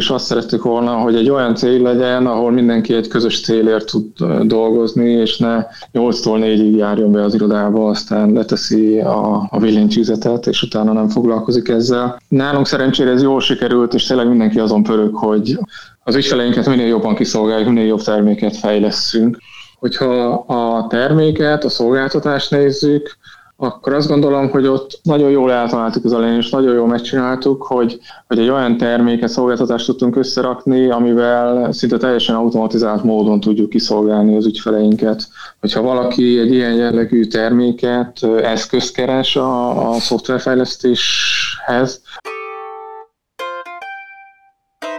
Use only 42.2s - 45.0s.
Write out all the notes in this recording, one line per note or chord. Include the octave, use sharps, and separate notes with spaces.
G4 A4 C#6 D#6
F4 C5
F4
G5
D#4 B4 C5 E5